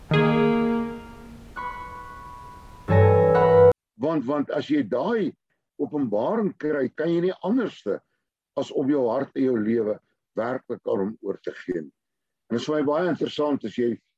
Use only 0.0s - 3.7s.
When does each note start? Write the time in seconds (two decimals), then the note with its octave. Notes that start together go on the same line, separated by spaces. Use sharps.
0.11 D#3 A#3 G#4
1.56 B5 C#6 F#6
2.88 G2 E3 A4 C#5 G#5 A#6
3.34 A#4 B4 E5 F#5 B5 C#6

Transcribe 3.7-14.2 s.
Want want as jy daai openbaring kry, kan jy nie anderste as om jou hart en jou lewe werklik aan hom oor te gee. En dit is my baie interessant as jy